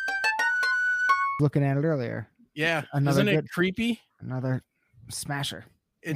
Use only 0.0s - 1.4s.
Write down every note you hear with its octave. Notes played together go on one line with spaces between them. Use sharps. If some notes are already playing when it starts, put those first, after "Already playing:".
Already playing: G6
G5
A5
A#5 F#6
C6
C#6